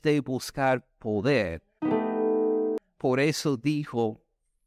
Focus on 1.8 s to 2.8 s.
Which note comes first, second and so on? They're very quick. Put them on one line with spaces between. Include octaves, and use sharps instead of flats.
D#4 B3 G4 A3